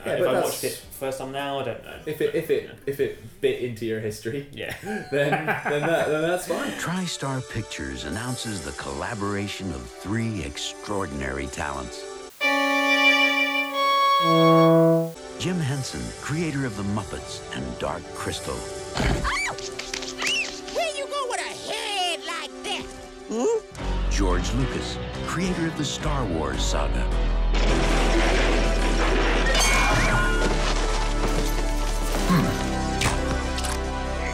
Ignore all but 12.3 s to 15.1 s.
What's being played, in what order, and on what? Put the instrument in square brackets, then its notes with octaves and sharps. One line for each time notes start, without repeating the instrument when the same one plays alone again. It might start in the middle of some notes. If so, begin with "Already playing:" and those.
[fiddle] C#4 D5
C#5 C#6
[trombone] E3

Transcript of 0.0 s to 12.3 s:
Yeah, if but I watched it first time now, I don't know. If it if it if it bit into your history, yeah, then then, that, then that's fine. TriStar Pictures announces the collaboration of three extraordinary talents.